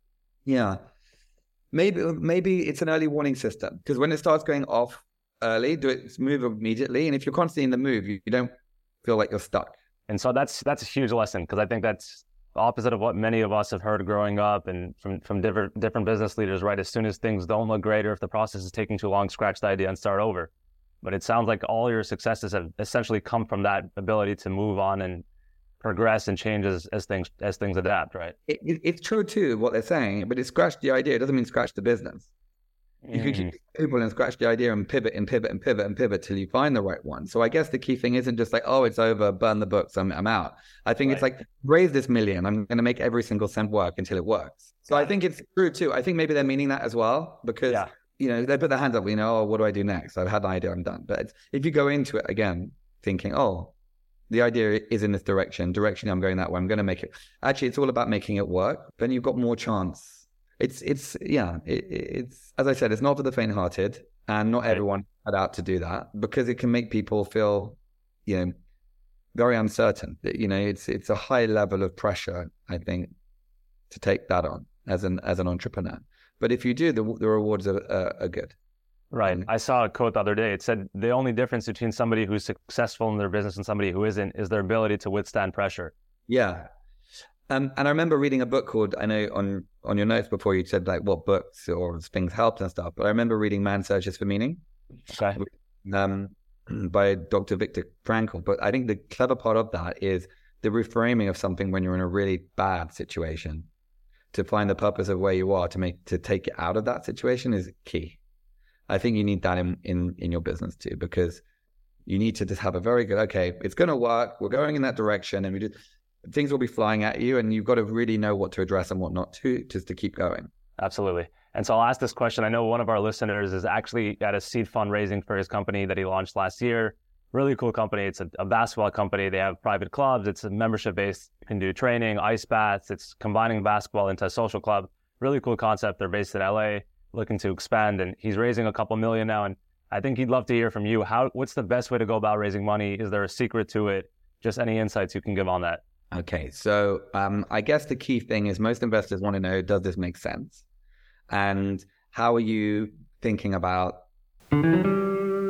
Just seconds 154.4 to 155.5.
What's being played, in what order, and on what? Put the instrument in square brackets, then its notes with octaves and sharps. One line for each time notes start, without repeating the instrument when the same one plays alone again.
[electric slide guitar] D3
E3
F#3
G3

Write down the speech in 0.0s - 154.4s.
yeah. Maybe maybe it's an early warning system because when it starts going off early, do it move immediately. And if you're constantly in the move, you, you don't feel like you're stuck. And so that's that's a huge lesson because I think that's opposite of what many of us have heard growing up and from, from different different business leaders, right? As soon as things don't look great or if the process is taking too long, scratch the idea and start over. But it sounds like all your successes have essentially come from that ability to move on and progress and change as, as things as things adapt, right? It, it, it's true too what they're saying, but it scratched the idea. It doesn't mean scratch the business. You could Mm. keep people and scratch the idea and pivot and pivot and pivot and pivot till you find the right one. So I guess the key thing isn't just like, oh, it's over, burn the books, I'm, I'm out. I think it's like, raise this million. I'm going to make every single cent work until it works. So I think it's true too. I think maybe they're meaning that as well because, Yeah. you know, they put their hands up, you know, oh, what do I do next? I've had an idea, I'm done. But it's, if you go into it again, thinking, oh, the idea is in this direction, direction, I'm going that way, I'm going to make it. Actually, it's all about making it work. Then you've got more chance. It's it's yeah it, it's as i said it's not for the faint-hearted and not everyone cut out to do that because it can make people feel you know very uncertain. You know it's it's a high level of pressure i think to take that on as an as an entrepreneur. But if you do the, the rewards are, are, are good Right. Mm. I saw a quote the other day. It said the only difference between somebody who's successful in their business and somebody who isn't is their ability to withstand pressure. yeah um, and I remember reading a book called I know on on your notes before you said like what books or things helped and stuff, but I remember reading Man Searches for Meaning. Okay. um, by Dr. Viktor Frankl. But I think the clever part of that is the reframing of something when you're in a really bad situation to find the purpose of where you are to make to take it out of that situation is key. I think you need that in in, in your business too because you need to just have a very good okay it's going to work we're going in that direction and we just things will be flying at you and you've got to really know what to address and what not to just to keep going Absolutely. And so I'll ask this question. I know one of our listeners is actually at a seed fundraising for his company that he launched last year. Really cool company. It's a, a basketball company. They have private clubs. It's a membership based. You can do training, ice baths. It's combining basketball into a social club. Really cool concept. They're based in LA, looking to expand, and he's raising a couple million now. And I think he'd love to hear from you. How? What's the best way to go about raising money? Is there a secret to it? Just any insights you can give on that. Okay, so um, I guess the key thing is most investors want to know does this make sense? And how are you thinking about